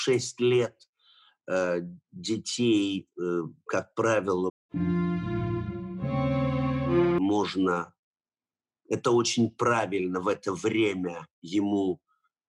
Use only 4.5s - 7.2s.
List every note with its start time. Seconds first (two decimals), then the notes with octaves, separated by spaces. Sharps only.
4.74 F2 F3 D4 F4
5.19 F1 A#1 G#2
5.68 F#3
6.01 D#2 C#3 A3 C4 C#5
6.87 F3 F4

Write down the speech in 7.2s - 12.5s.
можно... Это очень правильно в это время ему